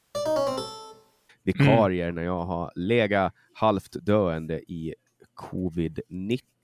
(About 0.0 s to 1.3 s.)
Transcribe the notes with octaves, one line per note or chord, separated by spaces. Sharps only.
D5
D#4
C#4
C4
A4